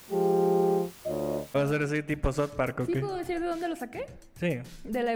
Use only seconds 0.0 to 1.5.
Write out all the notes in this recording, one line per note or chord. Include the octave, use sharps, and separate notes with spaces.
F3 G#3 G4
D2 F4 C#5 D#5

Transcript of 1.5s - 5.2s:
vas a hacer así tipo South Park o ¿Sí qué? puedo decir de dónde lo saqué? Sí. De la